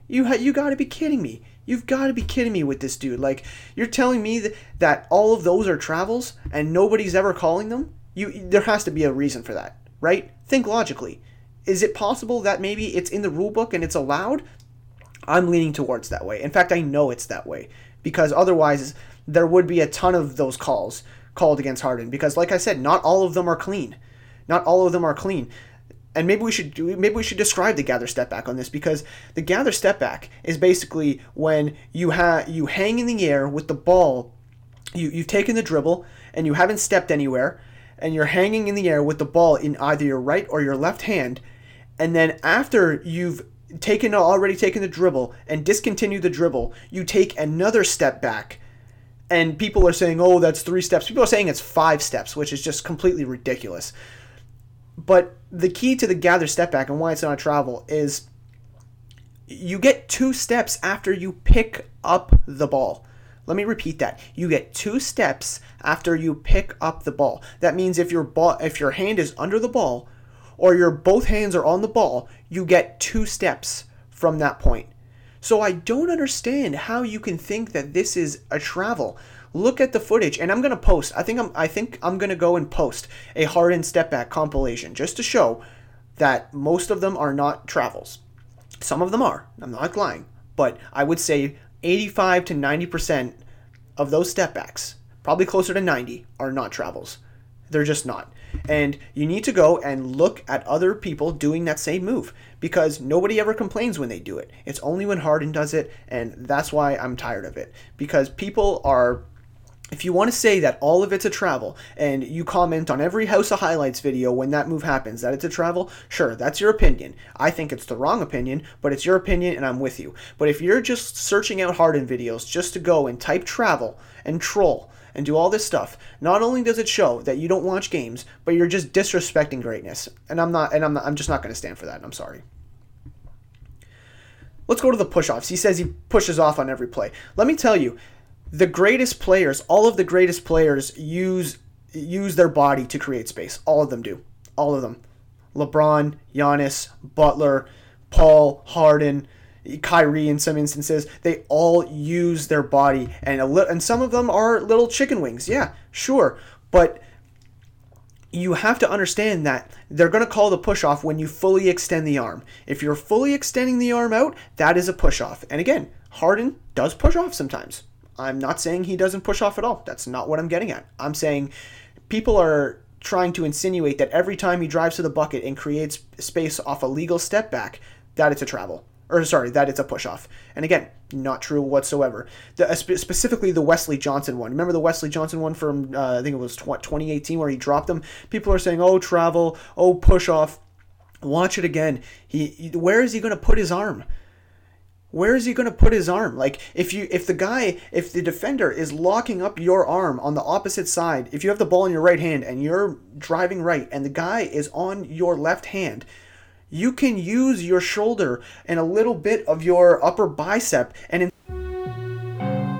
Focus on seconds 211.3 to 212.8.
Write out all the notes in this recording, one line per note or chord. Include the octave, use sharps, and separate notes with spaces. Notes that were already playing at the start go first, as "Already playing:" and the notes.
C#2 F#4
A#2
C#3 G3 C5 F#5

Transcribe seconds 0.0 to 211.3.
You ha- you got to be kidding me. You've got to be kidding me with this dude. Like, you're telling me that, that all of those are travels and nobody's ever calling them? You there has to be a reason for that, right? Think logically. Is it possible that maybe it's in the rule book and it's allowed? I'm leaning towards that way. In fact, I know it's that way because otherwise there would be a ton of those calls called against Harden because like I said, not all of them are clean. Not all of them are clean. And maybe we should do, maybe we should describe the gather step back on this because the gather step back is basically when you have you hang in the air with the ball you, you've taken the dribble and you haven't stepped anywhere and you're hanging in the air with the ball in either your right or your left hand and then after you've taken already taken the dribble and discontinue the dribble, you take another step back. And people are saying, "Oh, that's 3 steps." People are saying it's 5 steps, which is just completely ridiculous. But the key to the gather step back and why it's not a travel is you get two steps after you pick up the ball. Let me repeat that. You get two steps after you pick up the ball. That means if your ball if your hand is under the ball, or your both hands are on the ball, you get two steps from that point. So I don't understand how you can think that this is a travel. Look at the footage, and I'm gonna post. I think I'm. I think I'm gonna go and post a Harden step back compilation just to show that most of them are not travels. Some of them are. I'm not lying, but I would say 85 to 90 percent of those step backs, probably closer to 90, are not travels. They're just not. And you need to go and look at other people doing that same move because nobody ever complains when they do it. It's only when Harden does it, and that's why I'm tired of it. Because people are if you want to say that all of it's a travel and you comment on every House of Highlights video when that move happens that it's a travel, sure, that's your opinion. I think it's the wrong opinion, but it's your opinion and I'm with you. But if you're just searching out Harden videos just to go and type travel and troll, and do all this stuff, not only does it show that you don't watch games, but you're just disrespecting greatness. And I'm not and I'm not, I'm just not going to stand for that. I'm sorry. Let's go to the push-offs. He says he pushes off on every play. Let me tell you, the greatest players, all of the greatest players use use their body to create space. All of them do. All of them. LeBron, Giannis, Butler, Paul, Harden, Kyrie in some instances, they all use their body, and a li- and some of them are little chicken wings. Yeah, sure, but you have to understand that they're going to call the push off when you fully extend the arm. If you're fully extending the arm out, that is a push off. And again, Harden does push off sometimes. I'm not saying he doesn't push off at all. That's not what I'm getting at. I'm saying people are trying to insinuate that every time he drives to the bucket and creates space off a legal step back, that it's a travel or sorry, that it's a push off. And again, not true whatsoever. The, uh, specifically the Wesley Johnson one. Remember the Wesley Johnson one from uh, I think it was 2018 where he dropped them. People are saying, "Oh, travel, oh, push off." Watch it again. He, he where is he going to put his arm? where is he going to put his arm like if you if the guy if the defender is locking up your arm on the opposite side if you have the ball in your right hand and you're driving right and the guy is on your left hand you can use your shoulder and a little bit of your upper bicep and in